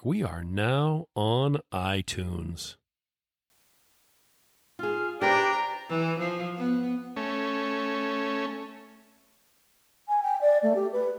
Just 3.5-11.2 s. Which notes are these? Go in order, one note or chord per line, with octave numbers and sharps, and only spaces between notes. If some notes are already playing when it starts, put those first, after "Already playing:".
F4 G#4 F6
D4 G4 B4 C5 G5 A#5 A#6
E3
F3
B3
A3 C#4
G#5
G5
D5
A3
G4
B4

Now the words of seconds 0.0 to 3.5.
We are now on iTunes.